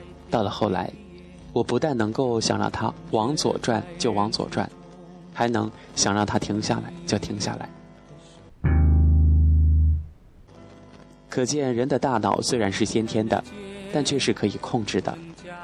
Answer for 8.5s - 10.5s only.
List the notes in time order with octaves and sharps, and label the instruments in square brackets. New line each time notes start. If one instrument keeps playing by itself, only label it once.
[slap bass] D#2 C3